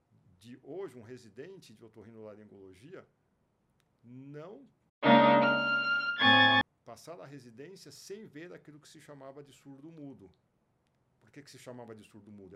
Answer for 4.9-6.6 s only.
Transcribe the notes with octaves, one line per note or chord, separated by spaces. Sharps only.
C#3 G#3 A#3 D4 D#4 A#4
F6
A2 C4 G#5 C#6 G#6 A6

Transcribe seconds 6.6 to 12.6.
passar a residência sem ver aquilo que se chamava de surdo mudo. Por que, que se chamava de surdo mudo?